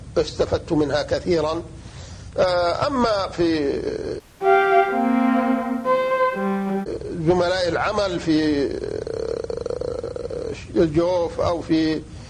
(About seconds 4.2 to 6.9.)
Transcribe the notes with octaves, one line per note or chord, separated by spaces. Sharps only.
G4 F5
A#3 C4
C5
G3